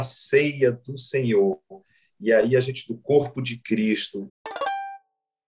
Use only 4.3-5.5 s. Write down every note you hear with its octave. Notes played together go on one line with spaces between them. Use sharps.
A4
G4
F5
C#5
G5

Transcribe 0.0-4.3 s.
ceia do Senhor, e aí a gente do corpo de Cristo,